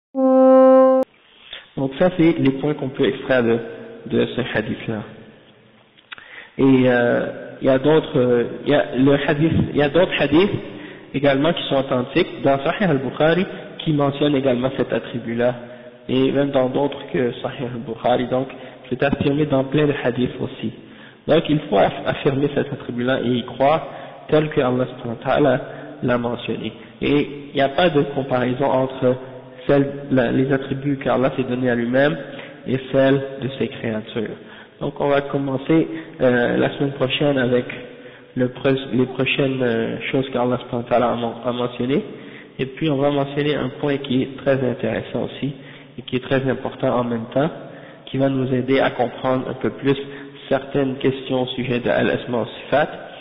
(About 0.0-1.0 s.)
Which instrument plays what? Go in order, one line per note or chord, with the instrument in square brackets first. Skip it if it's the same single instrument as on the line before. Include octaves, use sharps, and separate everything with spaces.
[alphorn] C4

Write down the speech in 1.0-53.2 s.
Donc ça c'est les points qu'on peut extraire de, de ce hadith-là. Et euh, il y a d'autres, euh, y a le hadith, il y a d'autres hadiths également qui sont authentiques dans Sahih al-Bukhari qui mentionnent également cet attribut-là et même dans d'autres que Sahih al-Bukhari. Donc c'est affirmé dans plein de hadiths aussi. Donc il faut affirmer cet attribut-là et y croire tel que Allah l'a mentionné. Et il n'y a pas de comparaison entre les attributs qu'Allah s'est donné à lui-même et celles de ses créatures. Donc on va commencer euh, la semaine prochaine avec les prochaines euh, choses qu'Allah a mentionnées. Et puis on va mentionner un point qui est très intéressant aussi et qui est très important en même temps, qui va nous aider à comprendre un peu plus certaines questions au sujet de Al-Asma Sifat